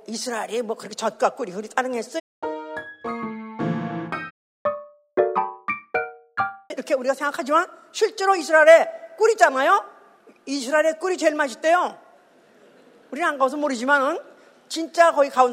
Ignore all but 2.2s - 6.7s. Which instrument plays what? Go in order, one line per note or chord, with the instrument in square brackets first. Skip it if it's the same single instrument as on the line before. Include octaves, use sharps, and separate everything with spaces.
[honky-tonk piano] D#4 A#4
G#6
A#3 C#6 D#6 C7
A3
A#2 D3 E3 F3 A3
D#6 E6 G6 A#6 C#7 D#7
[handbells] D5 C#6 D#6
F#4 A4 A#4 D5 F5
G5 A5 B5 C#6 D#6
D6 A#6 C#7 D7
A#4 D#5 F#5 F6 F#6 D7
G5 D6 F6 G#6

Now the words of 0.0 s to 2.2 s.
이스라엘이 뭐 그렇게 젖과 꿀이 흐리 따릉했어?